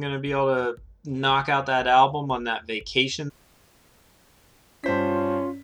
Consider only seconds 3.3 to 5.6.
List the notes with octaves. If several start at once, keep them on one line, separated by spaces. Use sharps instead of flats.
G2 C#4 F4 C5 B6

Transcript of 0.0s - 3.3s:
going to be able to knock out that album on that vacation